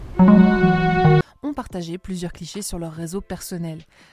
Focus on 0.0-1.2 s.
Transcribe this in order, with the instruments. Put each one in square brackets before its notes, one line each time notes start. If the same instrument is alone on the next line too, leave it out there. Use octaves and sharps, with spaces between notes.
[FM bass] F#3 [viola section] F#4
[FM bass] G#3
F#3
E3
D#3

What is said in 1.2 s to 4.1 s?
ont partagé plusieurs clichés sur leur réseau personnel.